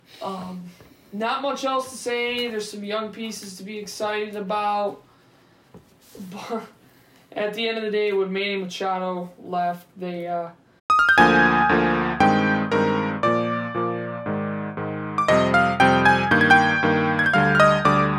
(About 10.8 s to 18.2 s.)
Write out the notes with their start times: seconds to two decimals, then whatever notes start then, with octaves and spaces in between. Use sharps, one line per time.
10.90 D#6
10.99 F6
11.09 G6
11.18 D2 D3 F3 A#3 G#5 G#6
11.69 D2 D3 F3 A#3
12.20 G2 D#3 G#3 C4 G5 G6
12.72 G2 D#3 G#3 C4 A#4 A#5
13.23 A#2 F3 A#3 D5 D6
13.75 A#2 F3 A#3
14.26 G#2 D#3 G#3
14.77 G#2 D#3 G#3
15.18 D6
15.28 F2 C3 G3 C4 D#5 D#6
15.54 F5 F6
15.80 F2 C3 G3 C4 G5 G6
16.05 G#5 G#6
16.31 G2 D#3 A#3 G6
16.41 G#6
16.50 G5 G6
16.83 G2 D#3 A#3
17.19 G#6
17.26 G6
17.33 D2 D3 G3 F5 F6
17.55 F6
17.60 D#5 D#6
17.85 D2 D3 G3 D5 D6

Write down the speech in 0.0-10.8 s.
Um, not much else to say. There's some young pieces to be excited about. But at the end of the day, when Manny Machado left, they uh,